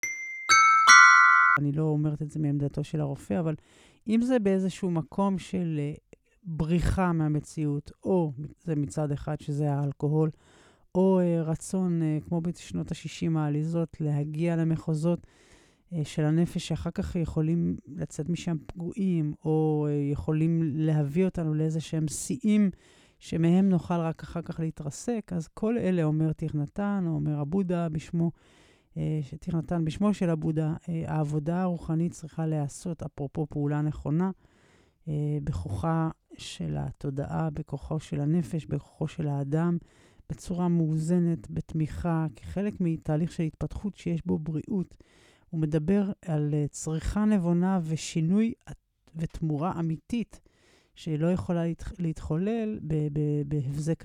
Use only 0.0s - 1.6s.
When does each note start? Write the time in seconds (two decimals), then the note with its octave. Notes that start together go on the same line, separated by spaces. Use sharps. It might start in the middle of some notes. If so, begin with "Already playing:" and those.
0.03 C7
0.49 E6 G6 C#7
0.87 C6 D6 F6 F#6 B6 C#7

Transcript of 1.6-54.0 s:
אני לא אומרת את זה מעמדתו של הרופא, אבל אם זה באיזשהו מקום של אה, בריחה מהמציאות, או זה מצד אחד, שזה האלכוהול, או רצון, כמו בשנות ה-60 העליזות, להגיע למחוזות של הנפש שאחר כך יכולים לצאת משם פגועים, או יכולים להביא אותנו לאיזה שהם שיאים שמהם נוכל רק אחר כך להתרסק, אז כל אלה אומר תכנתן, או אומר הבודה בשמו, אה, תכנתן בשמו של הבודה, אה, העבודה הרוחנית צריכה להיעשות, אפרופו פעולה נכונה, אה, בכוחה של התודעה, בכוחו של הנפש, בכוחו של האדם, בצורה מאוזנת, בתמיכה, כחלק מתהליך של התפתחות שיש בו בריאות. הוא מדבר על צריכה נבונה ושינוי ותמורה אמיתית שהיא לא יכולה להתחולל בהבזק